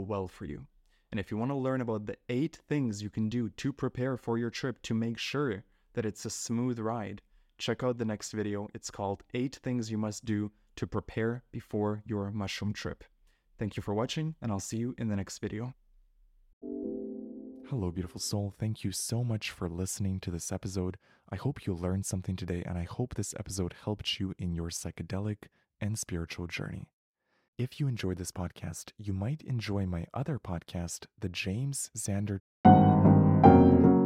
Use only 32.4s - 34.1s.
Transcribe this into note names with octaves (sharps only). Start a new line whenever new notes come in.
G#1 G2 D#3 F#5
G#1 G2 D#3
F1 F2 C#3 F#3 A#3 G5
C#3 F#3 A#3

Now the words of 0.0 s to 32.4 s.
well for you. And if you want to learn about the eight things you can do to prepare for your trip to make sure that it's a smooth ride, check out the next video. It's called Eight Things You Must Do to prepare before your mushroom trip. Thank you for watching, and I'll see you in the next video. Hello, beautiful soul. Thank you so much for listening to this episode. I hope you learned something today, and I hope this episode helped you in your psychedelic and spiritual journey. If you enjoyed this podcast, you might enjoy my other podcast, The James Xander